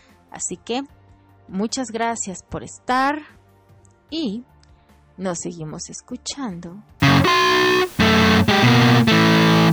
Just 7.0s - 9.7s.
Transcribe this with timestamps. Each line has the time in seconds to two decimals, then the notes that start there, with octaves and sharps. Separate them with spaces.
7.03 F#2 C#3
7.25 F#4 C6
8.00 F#2 A3
8.49 G#3 G4
8.63 B2 A#3
9.08 E3 A3